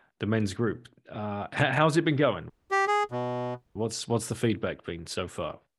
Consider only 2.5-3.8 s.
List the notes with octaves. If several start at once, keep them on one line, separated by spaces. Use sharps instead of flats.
G4
G#4
B2